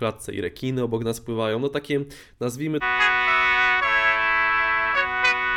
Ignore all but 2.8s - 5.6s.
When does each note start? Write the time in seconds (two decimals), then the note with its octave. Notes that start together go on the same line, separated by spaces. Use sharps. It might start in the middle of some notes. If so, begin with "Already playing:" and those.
Already playing: B3 F#4
2.98 G#4
3.26 E5
3.81 A3 E4 C#5
4.93 B3 F#4 C#5
5.22 B4